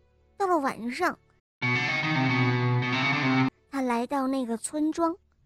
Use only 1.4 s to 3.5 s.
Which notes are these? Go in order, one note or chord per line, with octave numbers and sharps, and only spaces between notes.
B2
D3
D#3
D#3
C3
B2
B2
C3
C#3
D3
C3